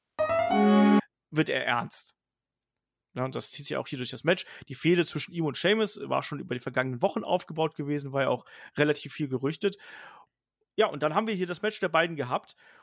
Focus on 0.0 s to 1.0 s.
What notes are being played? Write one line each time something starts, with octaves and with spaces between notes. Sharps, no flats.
D#5
E5
F5
G#3 C#4 F#4 F#5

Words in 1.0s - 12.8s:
wird er ernst? Ja, und das zieht sich auch hier durch das Match. Die Fehde zwischen ihm und Seamus war schon über die vergangenen Wochen aufgebaut gewesen, war ja auch relativ viel gerüchtet. Ja, und dann haben wir hier das Match der beiden gehabt.